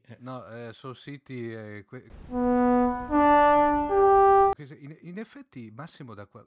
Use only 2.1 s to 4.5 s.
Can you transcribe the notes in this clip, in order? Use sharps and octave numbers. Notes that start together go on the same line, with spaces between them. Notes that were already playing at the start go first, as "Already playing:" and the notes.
B3
D4
G4